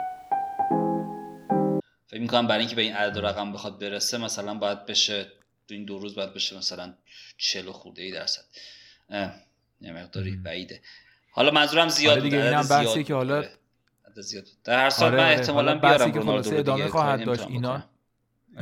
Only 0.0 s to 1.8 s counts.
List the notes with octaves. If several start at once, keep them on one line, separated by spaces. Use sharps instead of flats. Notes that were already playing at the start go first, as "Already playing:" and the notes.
Already playing: F#5
G5
G5
E3 G#3 C4 G#5
D#3 G3 C4 G5